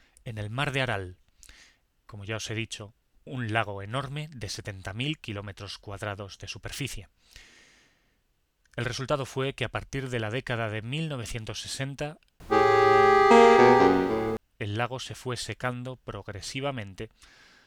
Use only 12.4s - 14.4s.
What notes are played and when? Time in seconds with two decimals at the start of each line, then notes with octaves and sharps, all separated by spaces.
12.51 A2 G4 G#4
13.31 A#3
13.58 B2
13.79 F#2
14.09 A2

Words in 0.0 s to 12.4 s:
en el mar de Aral, como ya os he dicho, un lago enorme de 70.000 kilómetros cuadrados de superficie. El resultado fue que a partir de la década de 1960